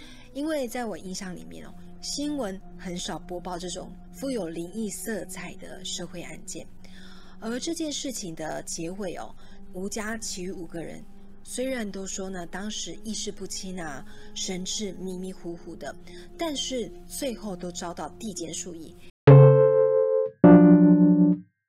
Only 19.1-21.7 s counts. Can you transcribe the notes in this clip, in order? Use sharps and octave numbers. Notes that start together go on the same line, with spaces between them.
C#3 A4 C5
F3 F#3 D4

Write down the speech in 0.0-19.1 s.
因为在我印象里面哦，新闻很少播报这种富有灵异色彩的社会案件，而这件事情的结尾哦，吴家其余五个人。虽然都说呢，当时意识不清啊，神志迷迷糊糊的，但是最后都遭到地检署以